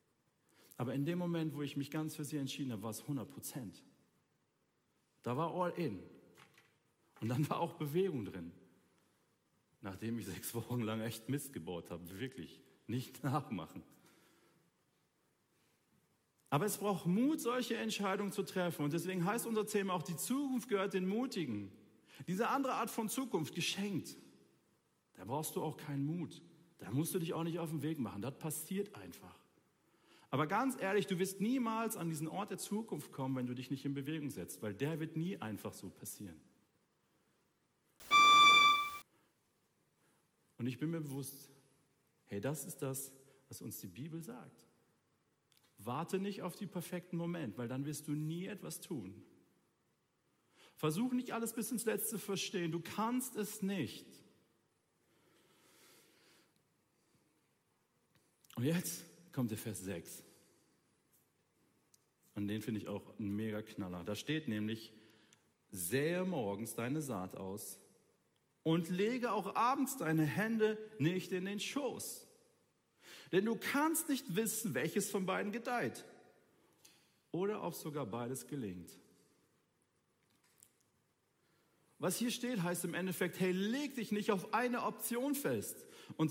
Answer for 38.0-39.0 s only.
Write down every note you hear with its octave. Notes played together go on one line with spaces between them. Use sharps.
D6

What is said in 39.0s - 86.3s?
Und ich bin mir bewusst, hey, das ist das, was uns die Bibel sagt. Warte nicht auf den perfekten Moment, weil dann wirst du nie etwas tun. Versuch nicht alles bis ins Letzte zu verstehen. Du kannst es nicht. Und jetzt kommt der Vers 6. Und den finde ich auch ein mega Knaller. Da steht nämlich, sähe morgens deine Saat aus und lege auch abends deine Hände nicht in den Schoß. Denn du kannst nicht wissen, welches von beiden gedeiht oder ob sogar beides gelingt. Was hier steht, heißt im Endeffekt, hey, leg dich nicht auf eine Option fest und